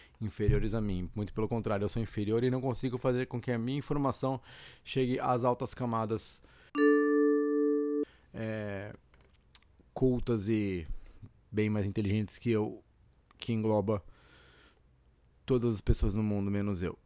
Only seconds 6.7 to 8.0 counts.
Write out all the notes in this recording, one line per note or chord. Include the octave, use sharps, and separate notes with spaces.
D4 A4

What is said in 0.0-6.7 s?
inferiores a mim, muito pelo contrário, eu sou inferior e não consigo fazer com que a minha informação chegue às altas camadas